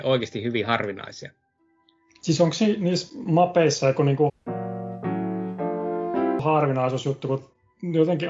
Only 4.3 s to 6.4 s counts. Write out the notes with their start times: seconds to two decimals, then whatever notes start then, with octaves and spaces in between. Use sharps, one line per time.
4.46 A#2 F#3 A#3
5.03 A2 F#3 A3 C#4 E4
5.58 F3 A3 D4 F4
6.14 G3 C4 E4 G4